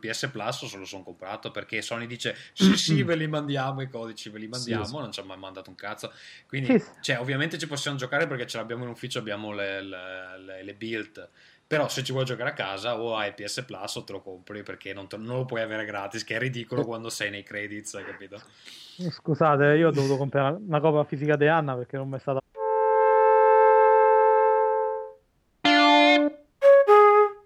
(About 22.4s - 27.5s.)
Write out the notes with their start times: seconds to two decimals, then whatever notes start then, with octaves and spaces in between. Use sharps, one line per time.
22.58 A4 C5
25.65 D4 F4
26.63 C#5
26.87 G#4